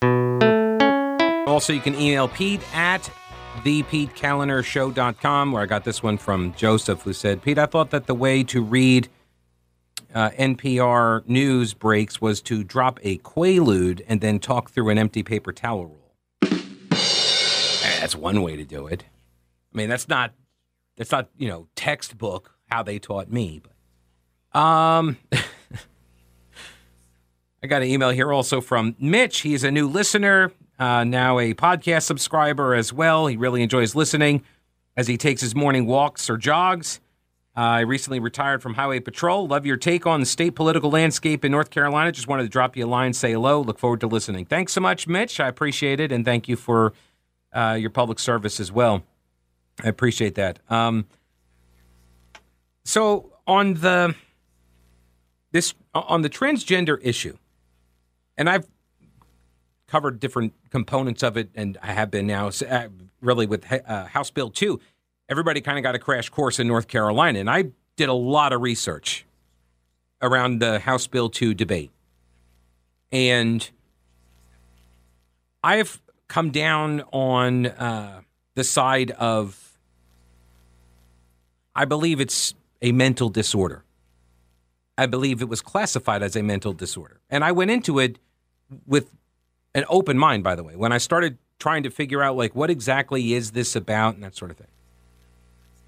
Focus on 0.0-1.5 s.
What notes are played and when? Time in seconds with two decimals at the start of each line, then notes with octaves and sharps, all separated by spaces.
0.02 B2
0.41 A3
0.80 C#4
1.20 E4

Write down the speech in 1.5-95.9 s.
Also, you can email Pete at thepetekalinershow.com, where I got this one from Joseph, who said, Pete, I thought that the way to read uh, NPR news breaks was to drop a quaalude and then talk through an empty paper towel roll. That's one way to do it. I mean, that's not that's not you know textbook how they taught me, but um. I got an email here also from Mitch. He's a new listener, uh, now a podcast subscriber as well. He really enjoys listening as he takes his morning walks or jogs. Uh, I recently retired from Highway Patrol. Love your take on the state political landscape in North Carolina. Just wanted to drop you a line, say hello. Look forward to listening. Thanks so much, Mitch. I appreciate it, and thank you for uh, your public service as well. I appreciate that. Um, so on the this on the transgender issue, and I've covered different components of it, and I have been now uh, really with uh, House Bill 2. Everybody kind of got a crash course in North Carolina, and I did a lot of research around the House Bill 2 debate. And I've come down on uh, the side of, I believe it's a mental disorder. I believe it was classified as a mental disorder. And I went into it with an open mind, by the way, when I started trying to figure out, like, what exactly is this about and that sort of thing.